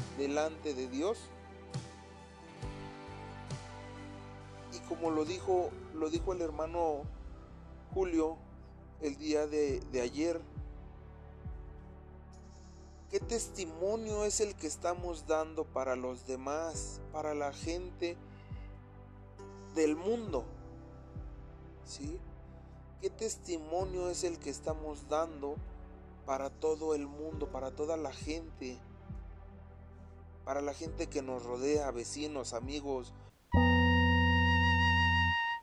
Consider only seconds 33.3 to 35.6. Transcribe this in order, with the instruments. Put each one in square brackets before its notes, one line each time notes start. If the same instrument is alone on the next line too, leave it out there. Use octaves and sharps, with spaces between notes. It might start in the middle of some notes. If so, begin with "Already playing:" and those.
[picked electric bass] F2 B3 [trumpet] A#5